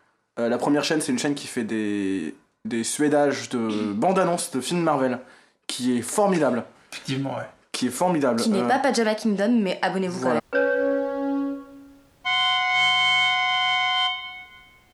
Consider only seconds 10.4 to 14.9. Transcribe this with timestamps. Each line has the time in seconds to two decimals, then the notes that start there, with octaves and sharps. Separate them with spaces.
10.53 C#4 B4 C#5
12.25 F#5 C6